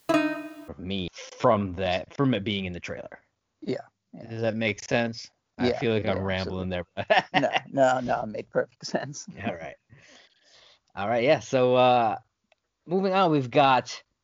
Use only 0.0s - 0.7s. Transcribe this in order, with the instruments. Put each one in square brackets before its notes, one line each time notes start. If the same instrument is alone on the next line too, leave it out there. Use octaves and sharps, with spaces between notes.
[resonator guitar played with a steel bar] E4
D#4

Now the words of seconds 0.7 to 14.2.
of me from that from it being in the trailer. Yeah. yeah. Does that make sense? Yeah, I feel like yeah, I'm rambling absolutely. there. no, no, no, it made perfect sense. All right. All right, yeah. So uh moving on, we've got